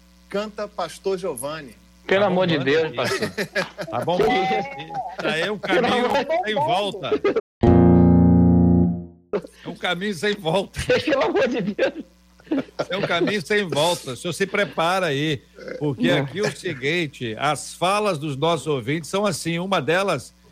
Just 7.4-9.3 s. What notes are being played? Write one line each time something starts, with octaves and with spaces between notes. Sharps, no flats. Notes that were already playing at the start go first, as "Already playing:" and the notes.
F2 A#2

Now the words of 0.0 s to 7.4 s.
Canta Pastor Giovanni. Pelo tá amor de Deus, pastor. Tá bom, é um caminho sem volta.